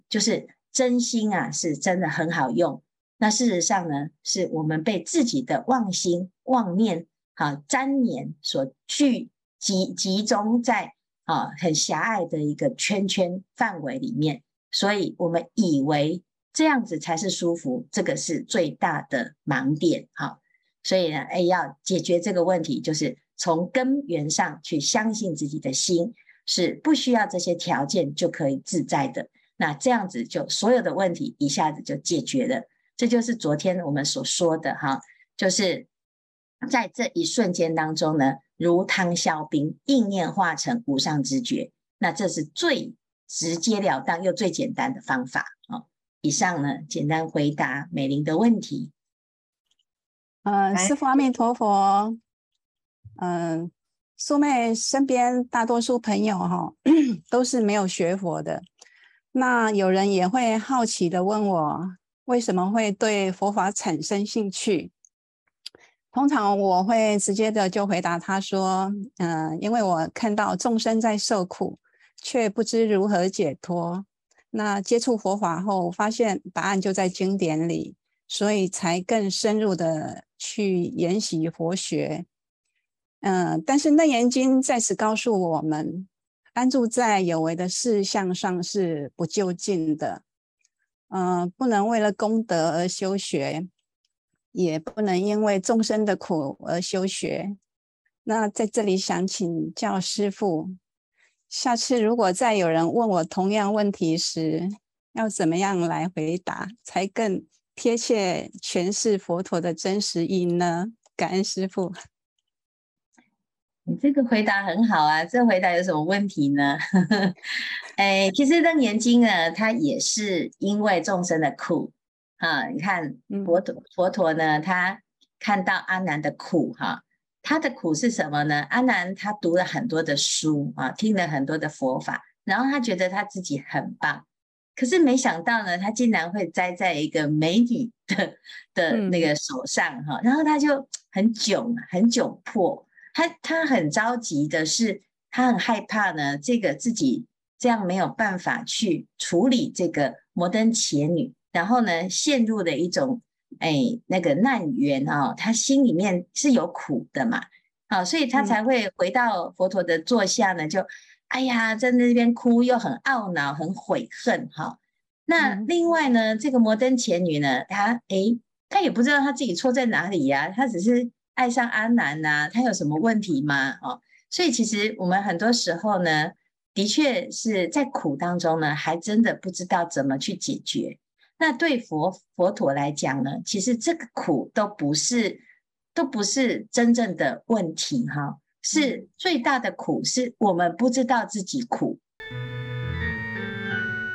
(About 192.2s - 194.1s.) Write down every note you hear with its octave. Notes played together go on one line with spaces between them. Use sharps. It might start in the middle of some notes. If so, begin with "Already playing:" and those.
Already playing: A4 A5
B2
B2
B2
E2
B5
A2 A#4 A#5
A2
G3 A4 A5
A2
G5
A2 F#4 F#5
A2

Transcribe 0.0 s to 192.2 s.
就是真心啊，是真的很好用。那事实上呢，是我们被自己的妄心、妄念、啊粘黏所聚集集中在啊很狭隘的一个圈圈范围里面，所以我们以为。这样子才是舒服，这个是最大的盲点。哈，所以呢，哎，要解决这个问题，就是从根源上去相信自己的心是不需要这些条件就可以自在的。那这样子就所有的问题一下子就解决了。这就是昨天我们所说的哈，就是在这一瞬间当中呢，如汤消冰，意念化成无上之觉。那这是最直接了当又最简单的方法。以上呢，简单回答美玲的问题。嗯、呃，师父阿弥陀佛。嗯、呃，素昧身边大多数朋友哈，都是没有学佛的。那有人也会好奇的问我，为什么会对佛法产生兴趣？通常我会直接的就回答他说，嗯、因为我看到众生在受苦，却不知如何解脱。那接触佛法后，发现答案就在经典里，所以才更深入的去研习佛学。嗯、但是《楞严经》在此告诉我们，安住在有为的事项上是不究竟的。嗯、不能为了功德而修学，也不能因为众生的苦而修学。那在这里想请教师父。下次如果再有人问我同样问题时，要怎么样来回答才更贴切诠释佛陀的真实意呢？感恩师父。你这个回答很好啊，这回答有什么问题呢？哎，其实《楞严经》呢，它也是因为众生的苦啊。你看佛陀，佛陀呢，他看到阿难的苦哈，他的苦是什么呢？阿难他读了很多的书啊，听了很多的佛法，然后他觉得他自己很棒，可是没想到呢，他竟然会栽在一个美女的的那个手上哈，然后他就很窘，很窘迫。他他很着急的是，他很害怕呢，这个自己这样没有办法去处理这个摩登伽女，然后呢，陷入了一种哎那个难缘啊，他心里面是有苦的嘛，好，所以他才会回到佛陀的座下呢，就哎呀，在那边哭，又很懊恼，很悔恨哈。那另外呢，这个摩登伽女呢，她哎，她也不知道她自己错在哪里呀，她只是。爱上阿难呐，她有什么问题吗？哦，所以其实我们很多时候呢，的确是在苦当中呢，还真的不知道怎么去解决。那对佛佛陀来讲呢，其实这个苦都不是，都不是真正的问题哈，是最大的苦，是我们不知道自己苦，